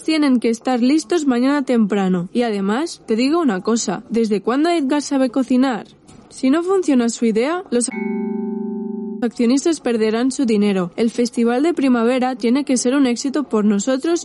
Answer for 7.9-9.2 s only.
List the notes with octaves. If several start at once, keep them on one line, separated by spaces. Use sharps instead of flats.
G3 A3 B3 F#4 G4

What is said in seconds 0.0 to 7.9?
tienen que estar listos mañana temprano. Y además, te digo una cosa, ¿desde cuándo Edgar sabe cocinar? Si no funciona su idea, los